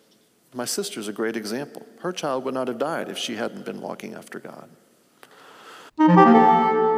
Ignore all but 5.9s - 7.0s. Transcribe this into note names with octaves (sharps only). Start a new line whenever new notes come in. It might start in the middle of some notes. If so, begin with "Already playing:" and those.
D#4
F3
G4
A#3
A4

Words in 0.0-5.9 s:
My sister's a great example. Her child would not have died if she hadn't been walking after God.